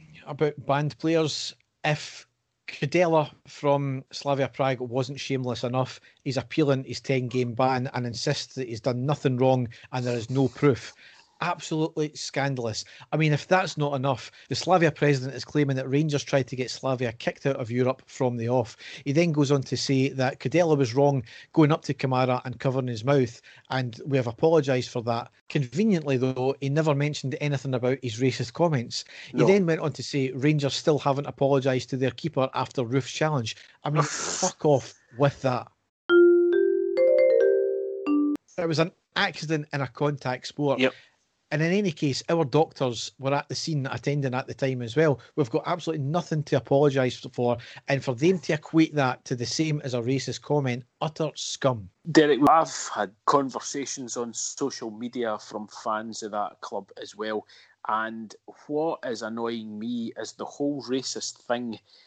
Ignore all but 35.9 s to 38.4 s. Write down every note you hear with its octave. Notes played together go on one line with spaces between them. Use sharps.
F4
G4
C5
D5
C5
A#4
G4
D4